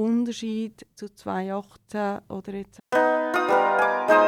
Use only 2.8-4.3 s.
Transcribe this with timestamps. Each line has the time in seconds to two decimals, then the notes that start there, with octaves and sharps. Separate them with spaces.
2.92 B3 D#4
3.34 F4 D#6
3.48 G3 B3 A#4
3.79 G#5 D6
4.08 G#3 D#4 C5 D#6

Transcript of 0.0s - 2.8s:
Unterschied zu 2018 oder jetzt